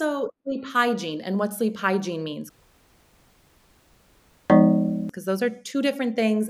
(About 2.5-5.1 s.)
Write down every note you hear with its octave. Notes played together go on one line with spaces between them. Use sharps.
F3 G#3 B3 D#4 D5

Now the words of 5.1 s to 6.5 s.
Because those are two different things.